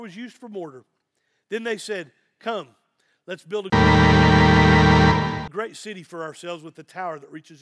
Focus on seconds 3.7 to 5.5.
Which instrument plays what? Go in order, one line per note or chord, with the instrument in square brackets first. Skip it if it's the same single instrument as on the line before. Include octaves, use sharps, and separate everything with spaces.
[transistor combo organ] D#2 A2 G3 A#3 B5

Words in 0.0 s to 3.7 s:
was used for mortar. Then they said, Come, let's build a